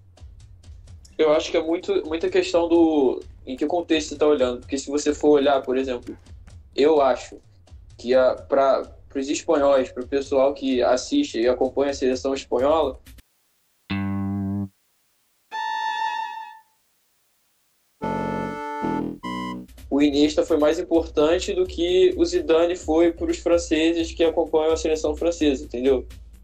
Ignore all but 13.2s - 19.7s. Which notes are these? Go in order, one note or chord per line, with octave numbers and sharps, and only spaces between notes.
G2
A5 A#5
F#1 D4 A4
E1
B1 B5 C6